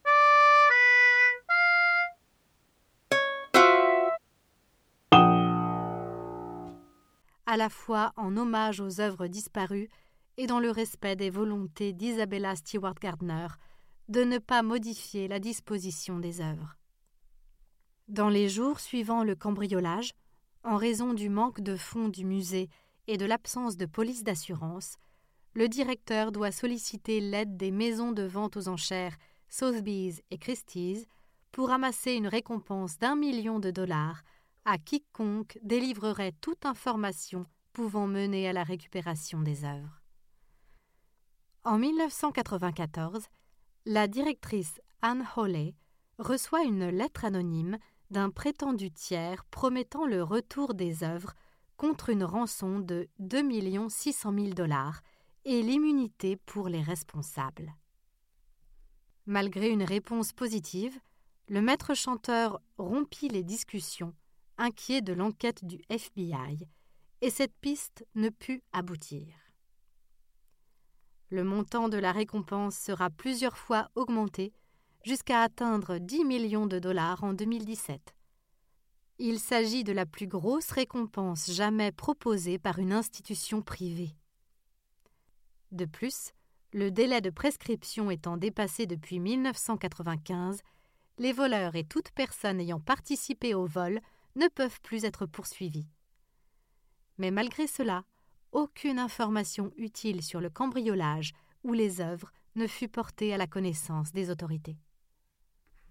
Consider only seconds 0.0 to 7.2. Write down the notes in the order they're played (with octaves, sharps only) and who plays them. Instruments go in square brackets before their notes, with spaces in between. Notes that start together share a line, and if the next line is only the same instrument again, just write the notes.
[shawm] D5
B4
F5
[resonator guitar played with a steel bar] C#5
[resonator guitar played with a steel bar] F4 F#4 C5 [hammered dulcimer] E5
[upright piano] A#1 F#5 G5 D#6 E7 G7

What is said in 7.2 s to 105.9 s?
à la fois en hommage aux œuvres disparues et dans le respect des volontés d'Isabella Stewart Gardner de ne pas modifier la disposition des œuvres. Dans les jours suivant le cambriolage, en raison du manque de fonds du musée et de l'absence de police d'assurance, le directeur doit solliciter l'aide des maisons de vente aux enchères Sotheby's et Christie's pour amasser une récompense d'un million de dollars à quiconque délivrerait toute information pouvant mener à la récupération des œuvres. En 1994, la directrice Anne Hawley reçoit une lettre anonyme d'un prétendu tiers promettant le retour des œuvres contre une rançon de 2 600 000 dollars et l'immunité pour les responsables. Malgré une réponse positive, le maître chanteur rompit les discussions, inquiet de l'enquête du FBI, et cette piste ne put aboutir. Le montant de la récompense sera plusieurs fois augmenté jusqu'à atteindre 10 millions de dollars en 2017. Il s'agit de la plus grosse récompense jamais proposée par une institution privée. De plus, le délai de prescription étant dépassé depuis 1995, les voleurs et toute personne ayant participé au vol ne peuvent plus être poursuivis. Mais malgré cela, aucune information utile sur le cambriolage ou les œuvres ne fut portée à la connaissance des autorités.